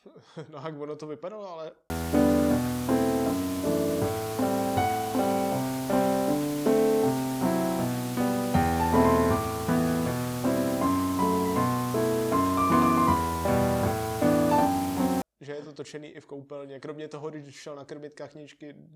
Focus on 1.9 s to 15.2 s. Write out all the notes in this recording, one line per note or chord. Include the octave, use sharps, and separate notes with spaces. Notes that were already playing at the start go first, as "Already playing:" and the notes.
Already playing: E2
D3 G3 B3 D4
B2
A3 C4 E4
F#2
E3 A3 D4
A2
G3 C4
A2 F#5
G3 C4
C3
G3 C4
D3
A3 C4
C3
F#3 C4 E4
B2
G3 B3
E2 G5
A5
B2 A3 C4 E4 B5
C6
A2 D6
E3 B3 E4
B2
G3 C4 E4
F#2 C6
F#3 A3 B5
B5
B2 C6
A3 E4
F#2 C6
D6
E3 B3 C6
D6
C6
E2 B5
B2 G3
A2
E3 B3 D4
A5
F#2 G5
F#3 C4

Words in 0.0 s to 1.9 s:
No jak ono to vypadalo, ale